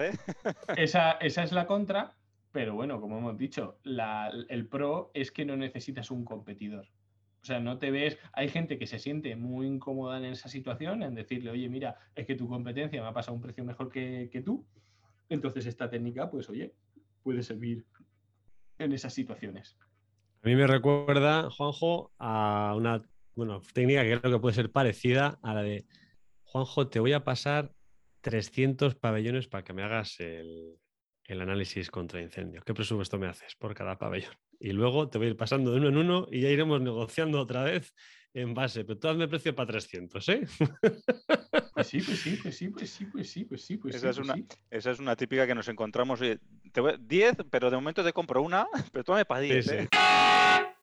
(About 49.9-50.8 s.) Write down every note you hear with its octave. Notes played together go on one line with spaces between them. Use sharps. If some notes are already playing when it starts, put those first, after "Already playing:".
F#4 G#4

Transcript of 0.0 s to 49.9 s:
¿eh? Esa, esa, es la contra, pero bueno, como hemos dicho, el pro es que no necesitas un competidor. O sea, no te ves. Hay gente que se siente muy incómoda en esa situación, en decirle, oye, mira, es que tu competencia me ha pasado un precio mejor que, que tú. Entonces, esta técnica, pues, oye, puede servir en esas situaciones. A mí me recuerda, Juanjo, a una bueno, técnica que creo que puede ser parecida a la de, Juanjo, te voy a pasar 300 pabellones para que me hagas el, el análisis contra incendio. ¿Qué presupuesto me haces por cada pabellón? Y luego te voy a ir pasando de uno en uno y ya iremos negociando otra vez en base. Pero tú hazme precio para 300, ¿eh? Pues sí, pues sí, pues sí, pues sí, pues sí, pues sí, pues esa, sí, es pues una, sí. esa es una típica que nos encontramos. oye, te voy- 10, pero de momento te compro una, pero tú me para Sí, 10. sí. ¿eh?